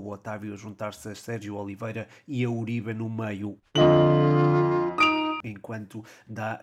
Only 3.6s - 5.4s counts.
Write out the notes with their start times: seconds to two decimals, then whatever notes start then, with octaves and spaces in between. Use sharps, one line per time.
3.75 F2 D3 F4 D#5 F#7
4.98 D#4 D#6 D7 F7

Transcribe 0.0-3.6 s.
o Otávio a juntar-se a Sérgio Oliveira e a Uribe no meio,